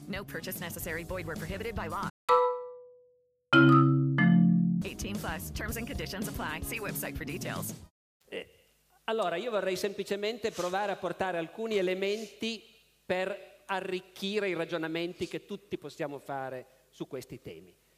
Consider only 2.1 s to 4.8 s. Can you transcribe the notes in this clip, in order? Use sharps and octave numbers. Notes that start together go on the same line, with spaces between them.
B4 A5 B5 D6 E6
C#3 C4 E4
D#6 E6
F3 A3 D4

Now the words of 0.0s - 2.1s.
No purchase necessary. Void were prohibited by law.